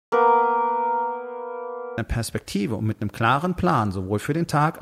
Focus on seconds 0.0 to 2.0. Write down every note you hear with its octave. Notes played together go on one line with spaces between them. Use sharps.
A#3 B3 A#4 B4